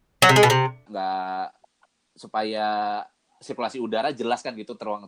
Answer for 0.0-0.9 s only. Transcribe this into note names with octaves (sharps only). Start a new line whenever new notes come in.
F#3
C3
G#3
B2
C3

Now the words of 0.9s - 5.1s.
nggak supaya sirkulasi udara jelas kan gitu teruang